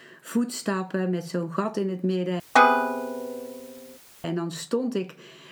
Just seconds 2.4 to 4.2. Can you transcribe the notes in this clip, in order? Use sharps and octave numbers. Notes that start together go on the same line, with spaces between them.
C3 B3 G#4 B4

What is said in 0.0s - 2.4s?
voetstappen met zo'n gat in het midden.